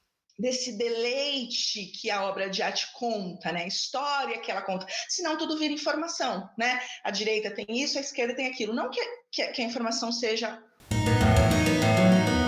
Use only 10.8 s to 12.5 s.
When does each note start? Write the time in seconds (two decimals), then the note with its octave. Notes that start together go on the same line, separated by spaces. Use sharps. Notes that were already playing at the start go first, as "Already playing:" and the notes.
10.91 A2 D#4
11.06 A2 B3
11.21 F2 A2
11.36 E2 F#3
11.51 D#4
11.66 B3
11.82 A2
11.97 F#3
12.12 D#4
12.27 B3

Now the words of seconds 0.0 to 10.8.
desse deleite que a obra de arte conta, né? A história que ela conta. Senão tudo vira informação, né? A direita tem isso, a esquerda tem aquilo. Não que, que, que a informação seja